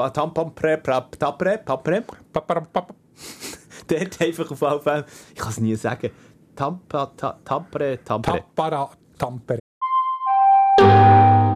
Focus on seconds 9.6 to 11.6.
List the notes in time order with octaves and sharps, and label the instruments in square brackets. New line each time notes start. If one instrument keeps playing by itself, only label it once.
[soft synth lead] C6
G5
[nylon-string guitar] G#2 B3 A#4 [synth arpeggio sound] G4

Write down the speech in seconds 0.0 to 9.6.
Tampampre, Prap, Tapre, Papre. dort einfach auf Fall, ich kann es nie sagen, Tampa, ta, Tampre, Tampre. Tappara Tampere.